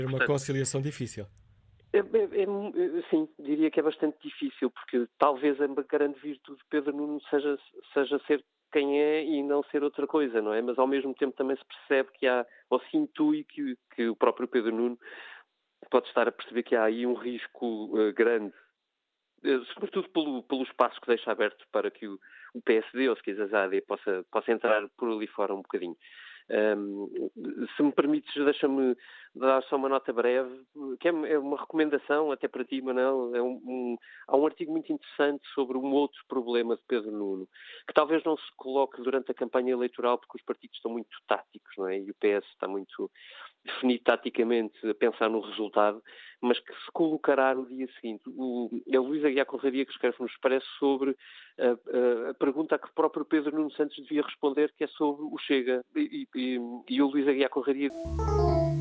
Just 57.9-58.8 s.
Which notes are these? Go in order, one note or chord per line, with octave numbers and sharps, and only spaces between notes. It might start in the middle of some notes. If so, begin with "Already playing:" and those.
Already playing: E4
D2
A4
D3 G#4
F4
D3 E4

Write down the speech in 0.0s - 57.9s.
uma Portanto, conciliação difícil. É, é, é, sim, diria que é bastante difícil, porque talvez a grande virtude de Pedro Nuno seja, seja ser quem é e não ser outra coisa, não é? Mas ao mesmo tempo também se percebe que há, ou se intui que, que o próprio Pedro Nuno pode estar a perceber que há aí um risco uh, grande, uh, sobretudo pelo, pelo espaço que deixa aberto para que o, o PSD, ou se quiseres a AD, possa, possa entrar por ali fora um bocadinho. Um, se me permites, deixa-me dar só uma nota breve, que é, é uma recomendação até para ti, Manuel. É um, um, há um artigo muito interessante sobre um outro problema de Pedro Nuno, que talvez não se coloque durante a campanha eleitoral, porque os partidos estão muito táticos, não é? E o PS está muito definido taticamente a pensar no resultado, mas que se colocará no dia seguinte. O, é o Luís Aguiar Corraria que escreve nos parece sobre a, a, pergunta a que o próprio Pedro Nuno Santos devia responder, que é sobre o Chega. E, e, e o Luís Aguiar Corraria